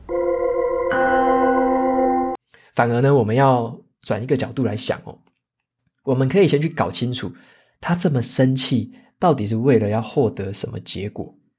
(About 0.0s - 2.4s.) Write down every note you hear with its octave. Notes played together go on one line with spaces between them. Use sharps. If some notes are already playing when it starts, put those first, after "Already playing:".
F4 B4 C5
C4 F#6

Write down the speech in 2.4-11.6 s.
反而呢，我们要转一个角度来想哦，我们可以先去搞清楚，他这么生气到底是为了要获得什么结果？